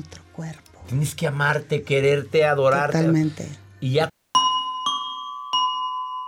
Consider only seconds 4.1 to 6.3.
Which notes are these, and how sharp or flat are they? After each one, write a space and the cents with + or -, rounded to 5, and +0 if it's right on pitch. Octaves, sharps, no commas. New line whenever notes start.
C6 -45
D6 -40
B5 +45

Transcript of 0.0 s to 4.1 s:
otro cuerpo. Tienes que amarte, quererte, adorarte. Totalmente. Y ya